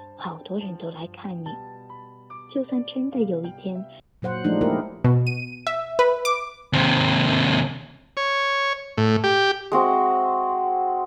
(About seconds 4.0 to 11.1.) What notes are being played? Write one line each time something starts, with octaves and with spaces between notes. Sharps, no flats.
A#2 F#3 C5 F#5
F3 F#3 G#3 A3 D4 D#4
A#3 E4 G4 A#4
B2
D#7
E5
B4
D6
D#2 C3
C#5
A2
G4
G#3 C4 F#4 E5